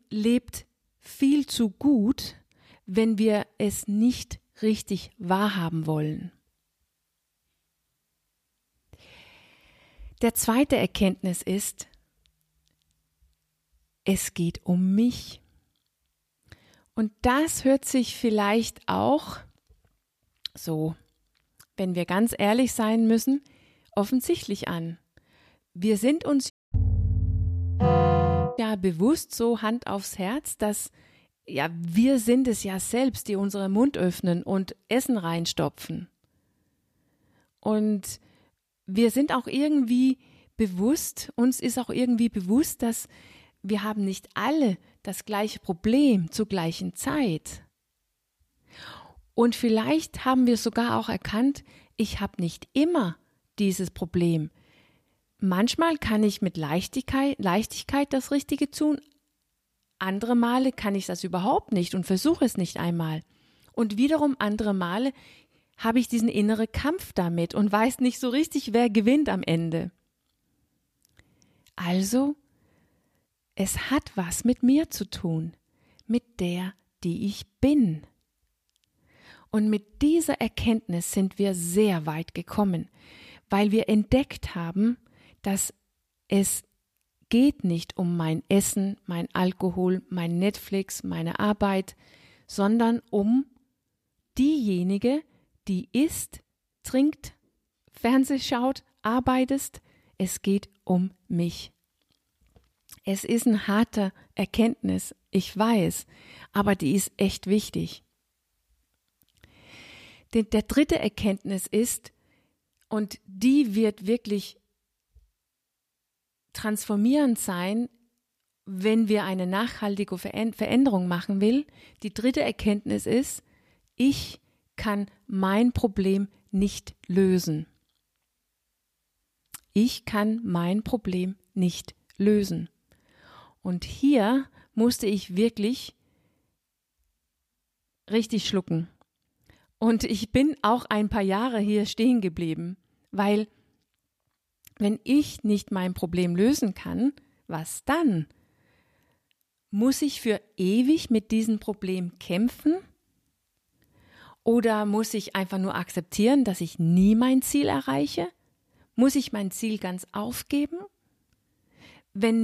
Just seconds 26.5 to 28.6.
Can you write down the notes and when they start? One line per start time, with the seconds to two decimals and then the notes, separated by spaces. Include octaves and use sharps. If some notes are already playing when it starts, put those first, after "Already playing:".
26.74 G#1 F2
27.81 D3 E3 G3 B3 F4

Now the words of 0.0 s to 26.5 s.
lebt viel zu gut, wenn wir es nicht richtig wahrhaben wollen. Der zweite Erkenntnis ist, es geht um mich. Und das hört sich vielleicht auch so wenn wir ganz ehrlich sein müssen, offensichtlich an. Wir sind uns